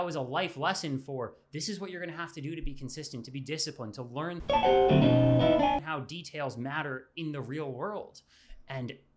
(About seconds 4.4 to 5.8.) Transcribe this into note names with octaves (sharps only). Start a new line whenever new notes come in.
C#5 A5
G4 C5 F#5
D3 F#3 A3 C4
B2 F3 C#4 D#4
B3 D#4 E4
D4 G#5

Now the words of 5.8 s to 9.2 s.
how details matter in the real world. And